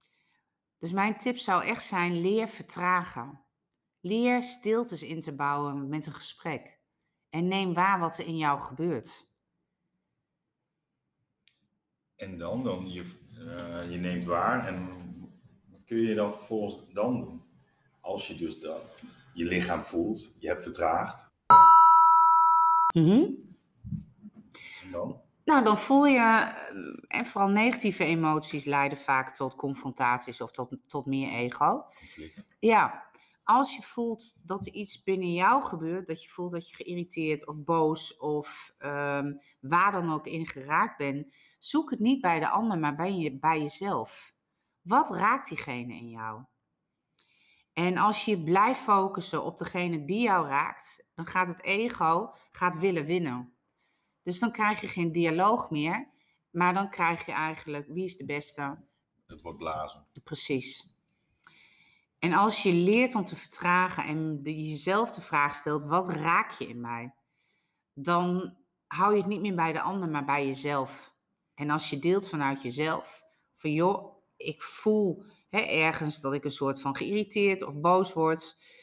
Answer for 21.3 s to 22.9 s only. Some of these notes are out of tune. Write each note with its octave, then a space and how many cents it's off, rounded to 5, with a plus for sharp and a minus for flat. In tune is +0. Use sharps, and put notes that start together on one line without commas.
B5 -25 E6 +0